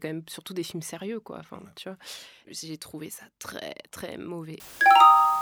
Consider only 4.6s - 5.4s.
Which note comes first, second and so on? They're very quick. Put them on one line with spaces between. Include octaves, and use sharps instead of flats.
G#6 G5 E6 A#5 D#6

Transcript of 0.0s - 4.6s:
quand même surtout des films sérieux quoi. Enfin tu vois. J'ai trouvé ça très très mauvais.